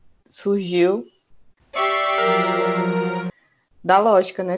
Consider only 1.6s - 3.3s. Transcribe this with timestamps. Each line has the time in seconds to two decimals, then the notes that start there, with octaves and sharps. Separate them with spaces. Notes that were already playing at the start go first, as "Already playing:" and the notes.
1.76 G4 D5 E5 C#6 C7
2.18 F3 F#3 A#4